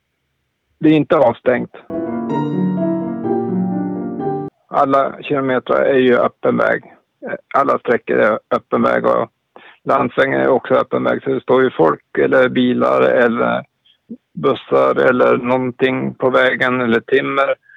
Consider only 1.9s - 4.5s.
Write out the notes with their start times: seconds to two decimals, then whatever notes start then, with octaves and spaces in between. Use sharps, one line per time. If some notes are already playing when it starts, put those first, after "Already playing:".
Already playing: A#2 G3 E4 B4 C#6
2.06 A#3
2.29 D3 A#4 A#5
2.53 F#3
2.77 E4
3.01 A#3
3.24 A#2 G4 G5
3.48 F#3
3.71 D4
3.95 A#3
4.18 D3 G4 G5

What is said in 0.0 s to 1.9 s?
det är inte avstängt.